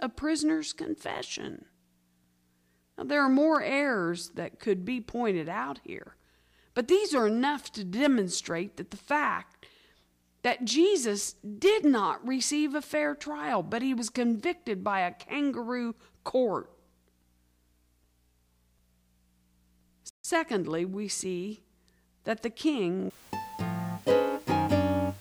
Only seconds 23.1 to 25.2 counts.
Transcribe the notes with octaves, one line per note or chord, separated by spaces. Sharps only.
A5
A2 F3
C#4 D4 G#4 B4 C5 D#5
F#2 D#3 C#4 G4 C5 G#5
F#2 C#4 D4 D5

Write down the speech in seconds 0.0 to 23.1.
a prisoner's confession. Now, there are more errors that could be pointed out here, but these are enough to demonstrate that the fact that Jesus did not receive a fair trial, but he was convicted by a kangaroo court. Secondly, we see that the king